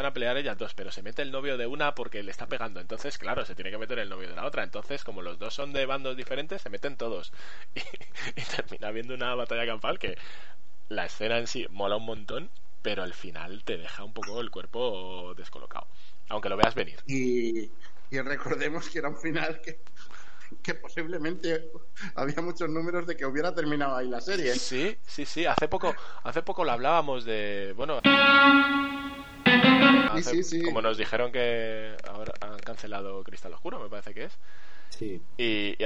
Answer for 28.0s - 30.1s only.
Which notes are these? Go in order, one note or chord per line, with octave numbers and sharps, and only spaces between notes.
C#4
B3
C4
C#4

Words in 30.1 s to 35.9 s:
Sí, hace- sí, sí. como nos dijeron que ahora han cancelado Cristal Oscuro, me parece que es. Sí. Y, y